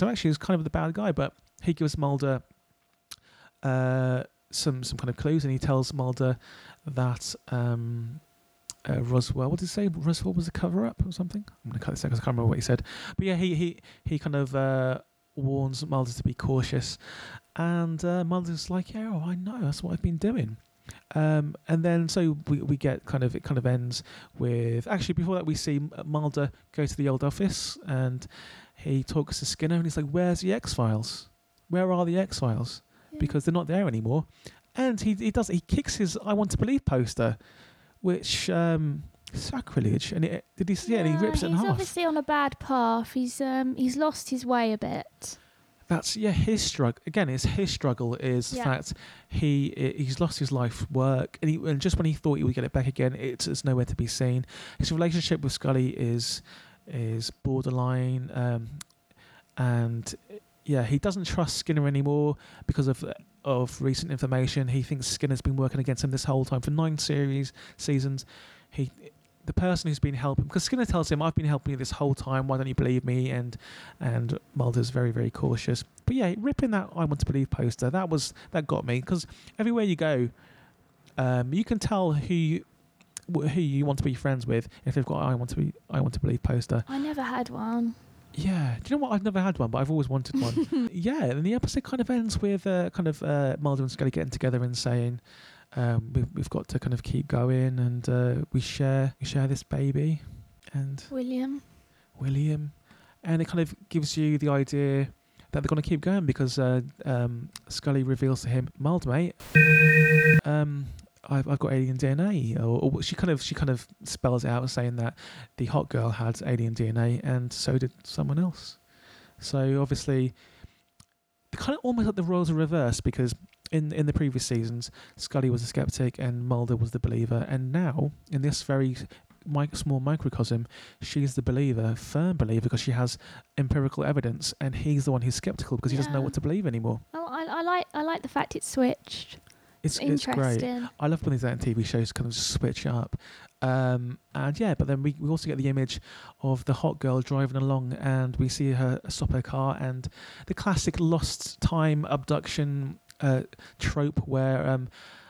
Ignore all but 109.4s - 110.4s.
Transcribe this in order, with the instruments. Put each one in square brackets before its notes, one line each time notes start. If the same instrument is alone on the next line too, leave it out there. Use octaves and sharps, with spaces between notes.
[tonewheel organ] D#3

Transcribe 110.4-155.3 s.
um, I've, I've got alien DNA," or, or she kind of she kind of spells it out, saying that the hot girl had alien DNA, and so did someone else. So obviously, kind of almost like the roles are reversed because in in the previous seasons, Scully was a skeptic and Mulder was the believer, and now in this very small microcosm, she's the believer, firm believer, because she has empirical evidence, and he's the one who's skeptical because he doesn't know what to believe anymore. Oh, I, I like I like the fact it's switched. It's it's great. I love when these out in TV shows kind of switch up. Um, and yeah, but then we, we also get the image of the hot girl driving along and we see her stop her car and the classic lost time abduction uh, trope where um,